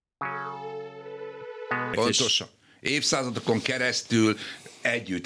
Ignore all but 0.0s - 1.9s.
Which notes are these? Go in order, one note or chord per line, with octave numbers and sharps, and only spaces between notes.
C#3 F#3 C#4 A4
B4
B2 G#3 B3